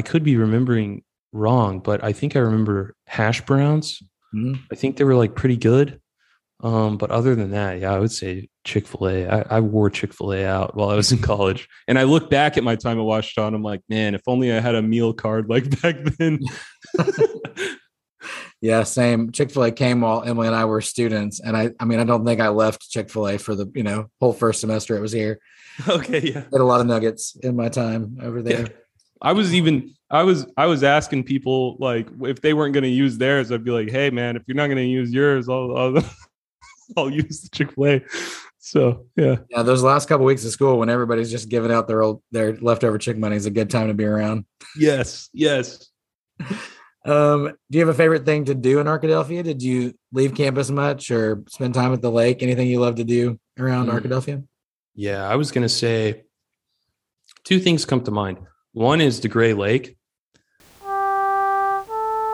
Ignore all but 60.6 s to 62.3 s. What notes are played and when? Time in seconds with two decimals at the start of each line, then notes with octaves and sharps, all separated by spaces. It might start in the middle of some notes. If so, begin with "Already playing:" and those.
60.83 G4
61.90 A4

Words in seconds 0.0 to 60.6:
I could be remembering wrong, but I think I remember hash browns. Mm-hmm. I think they were like pretty good. Um, but other than that, yeah, I would say Chick fil A. I, I wore Chick fil A out while I was in college. And I look back at my time at Ouachita, I'm like, man, if only I had a meal card like back then. Yeah, same. Chick Fil A came while Emily and I were students, and I, I mean, I don't think I left Chick Fil A for the you know whole first semester it was here. Okay, yeah, had a lot of nuggets in my time over there. Yeah. I was even I was I was asking people like if they weren't going to use theirs, I'd be like, hey man, if you're not going to use yours, I'll I'll, I'll use the Chick Fil A. So yeah, yeah. Those last couple weeks of school, when everybody's just giving out their old their leftover chick money, is a good time to be around. Yes, yes. Um, do you have a favorite thing to do in Arkadelphia? Did you leave campus much or spend time at the lake? Anything you love to do around mm. Arkadelphia? Yeah, I was going to say two things come to mind. One is DeGray Lake.